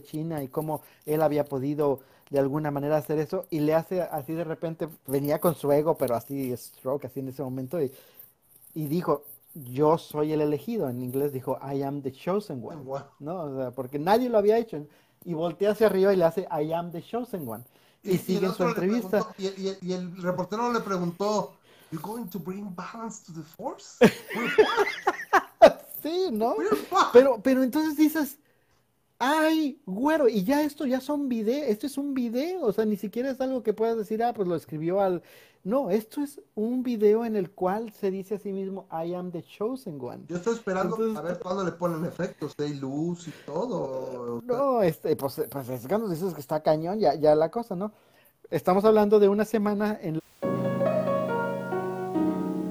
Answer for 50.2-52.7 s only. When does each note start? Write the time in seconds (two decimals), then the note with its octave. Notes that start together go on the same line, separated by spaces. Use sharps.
50.42 C3 D#3 F#3 A#3 C#5
50.64 C#5
50.80 C#5
50.86 D#5
51.07 C#5
51.28 A#4
51.72 F#4
52.15 F2 D#3 F#3 A3 C#4 D#4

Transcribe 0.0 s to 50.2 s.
China y cómo él había podido de alguna manera hacer eso y le hace así de repente, venía con su ego, pero así, stroke, así en ese momento, y, y dijo, yo soy el elegido. En inglés dijo, I am the chosen one. ¿No? O sea, porque nadie lo había hecho. Y voltea hacia arriba y le hace, I am the chosen one. Y, sigue su entrevista. y, el reportero le preguntó, You going to bring balance to the force? sí, ¿no? Pero, pero entonces dices, Ay, güero, y ya esto ya son videos, esto es un video, o sea, ni siquiera es algo que puedas decir, ah, pues lo escribió al... No, esto es un video en el cual se dice a sí mismo, I am the chosen one. Yo estoy esperando a ver cuándo le ponen efectos de luz y todo. No, este, pues, pues es cuando dices que está cañón, ya, ya la cosa, ¿no? Estamos hablando de una semana en